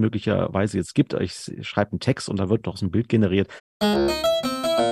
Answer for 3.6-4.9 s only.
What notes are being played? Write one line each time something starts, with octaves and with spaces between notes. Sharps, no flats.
G#3
C#2
D#4
E5
C4
E4
A#2